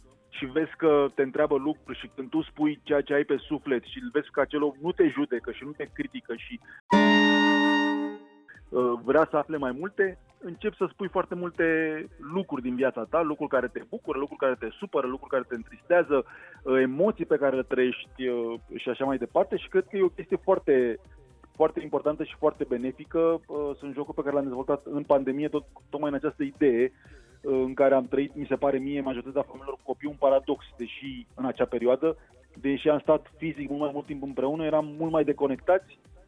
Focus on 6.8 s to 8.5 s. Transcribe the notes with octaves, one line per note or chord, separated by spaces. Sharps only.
G#3 D4 D5 A#5